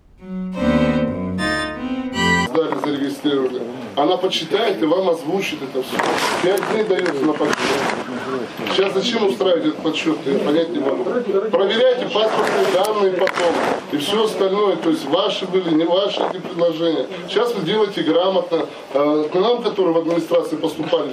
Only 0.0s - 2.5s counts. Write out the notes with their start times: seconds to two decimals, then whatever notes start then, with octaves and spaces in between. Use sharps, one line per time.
0.19 F#3
0.53 D#2 B3 C4 D4 C5
1.07 F#2
1.38 D2 D#4 F4 A6
1.74 B3 C4
2.12 F2 A3 G4 B5 F#6 G6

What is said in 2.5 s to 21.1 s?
дали, зарегистрировали. Она почитает и вам озвучит это все. Пять дней дается на подсчет. Сейчас зачем устраивать этот подсчет, я понять не могу. Проверяйте паспортные данные потом. И все остальное, то есть ваши были, не ваши эти предложения. Сейчас вы делаете грамотно. Э, К нам, которые в администрации поступали,